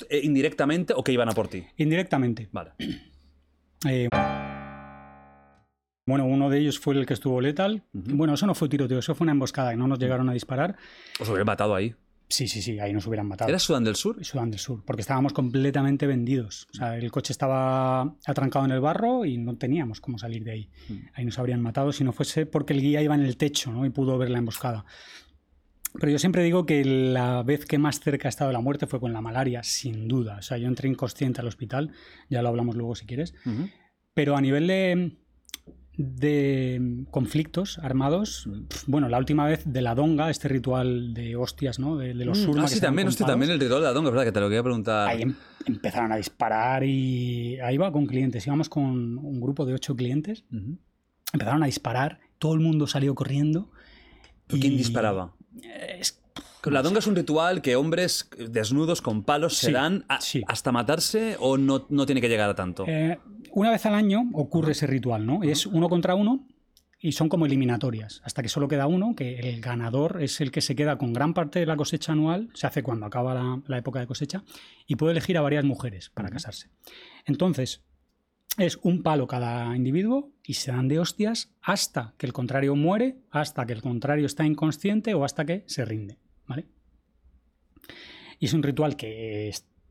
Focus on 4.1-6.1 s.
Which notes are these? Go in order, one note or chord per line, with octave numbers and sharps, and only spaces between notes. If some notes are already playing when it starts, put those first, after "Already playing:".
C#2 D5 G5